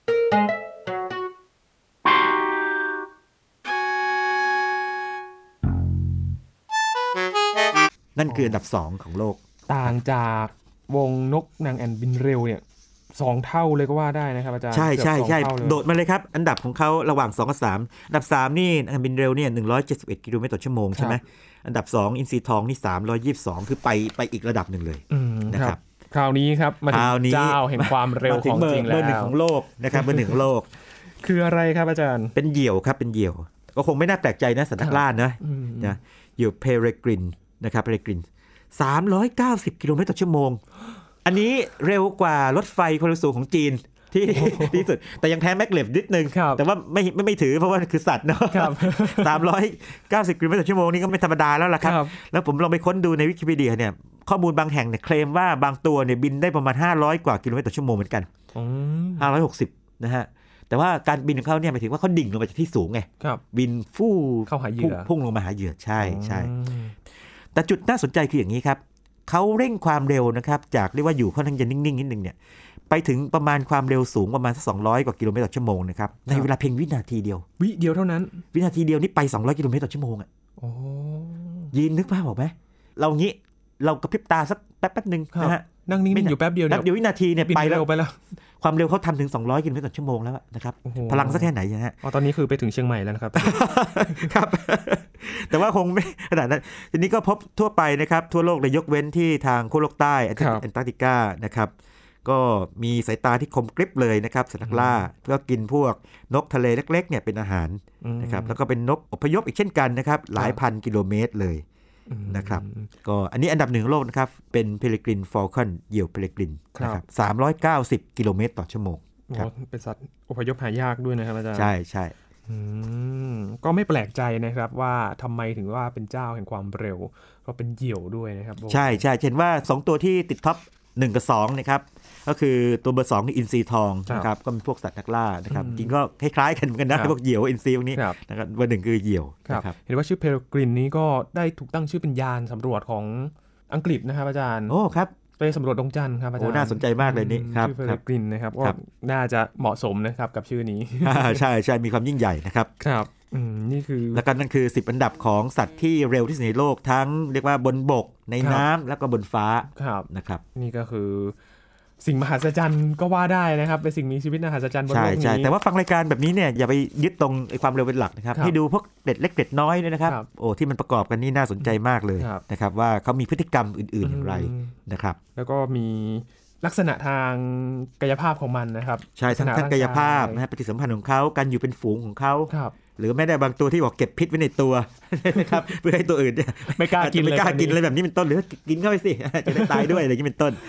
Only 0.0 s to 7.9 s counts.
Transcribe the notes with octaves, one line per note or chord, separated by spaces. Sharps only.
A#4
G#3
E5
F#3
F#4
D#4 F#4 G4 C6
F#4 G#5
F1
A5
B4
F#3
G#4
A3 G#4 D#5
D#3 G4 D6